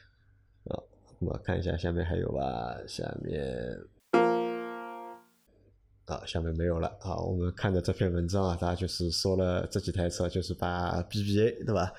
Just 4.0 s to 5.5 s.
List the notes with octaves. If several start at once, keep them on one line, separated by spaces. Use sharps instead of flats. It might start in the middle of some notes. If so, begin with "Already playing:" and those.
F3 A#3